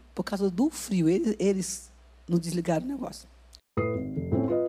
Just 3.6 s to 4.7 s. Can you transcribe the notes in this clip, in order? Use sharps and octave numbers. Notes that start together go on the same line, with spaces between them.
A2 B4 D#6 C7
G#1
F1
A2 C4 C#4
F4 B4 D#5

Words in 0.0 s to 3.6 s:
por causa do frio. Eles, eles não desligaram o negócio.